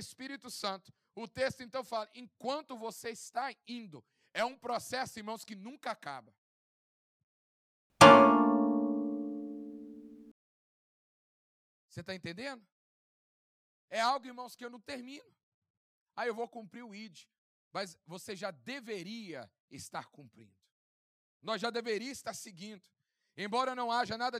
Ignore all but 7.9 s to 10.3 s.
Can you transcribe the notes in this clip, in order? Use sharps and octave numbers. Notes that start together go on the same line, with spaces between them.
A3 A#3 C#4 D4 F4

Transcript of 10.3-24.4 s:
Você está entendendo? É algo, irmãos, que eu não termino. Aí eu vou cumprir o ID mas você já deveria estar cumprindo. Nós já deveríamos estar seguindo. Embora não haja nada